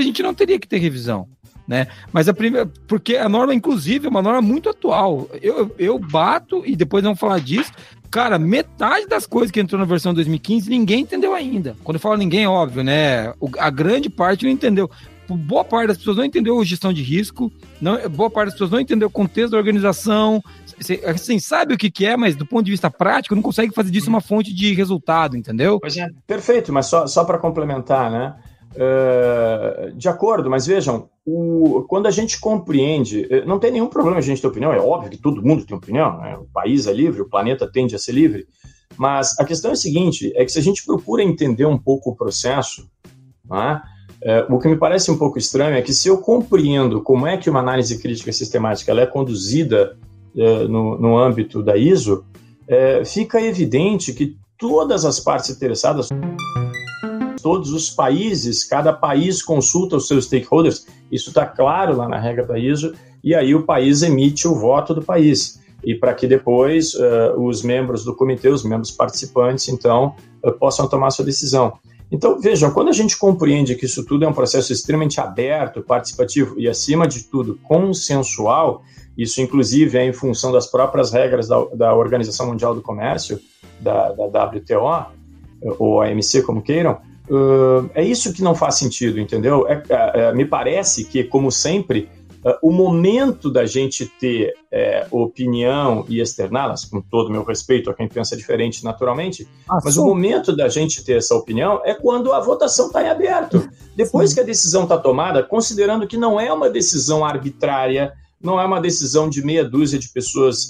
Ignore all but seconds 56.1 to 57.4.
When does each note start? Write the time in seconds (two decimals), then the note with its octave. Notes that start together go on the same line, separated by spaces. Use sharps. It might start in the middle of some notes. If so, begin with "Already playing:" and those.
56.11 C#3
56.23 F3
56.39 D6
56.56 B2
56.74 B6
56.87 F6
57.03 A3
57.21 C4